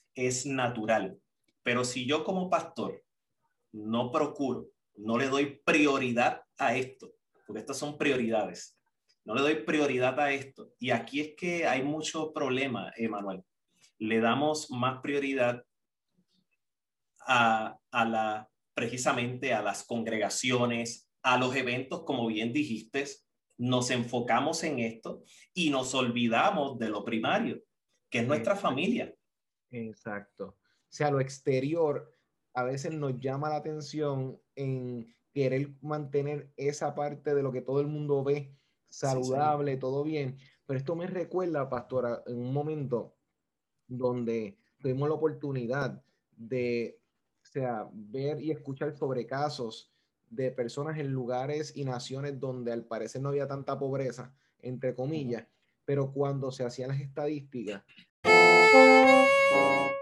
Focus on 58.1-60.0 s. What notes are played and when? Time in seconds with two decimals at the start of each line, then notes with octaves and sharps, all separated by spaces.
58.26 E3 F3 B3 A4
58.74 C4
59.06 C#5
59.52 E2 G2 C#3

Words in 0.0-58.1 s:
es natural. Pero si yo como pastor no procuro, no le doy prioridad a esto, porque estas son prioridades, no le doy prioridad a esto. Y aquí es que hay mucho problema, Emanuel. Le damos más prioridad a, a la, precisamente a las congregaciones, a los eventos, como bien dijiste, nos enfocamos en esto y nos olvidamos de lo primario, que es nuestra familia. Exacto. O sea, lo exterior a veces nos llama la atención en querer mantener esa parte de lo que todo el mundo ve saludable, todo bien. Pero esto me recuerda, pastora, en un momento donde tuvimos la oportunidad de o sea, ver y escuchar sobre casos de personas en lugares y naciones donde al parecer no había tanta pobreza, entre comillas, pero cuando se hacían las estadísticas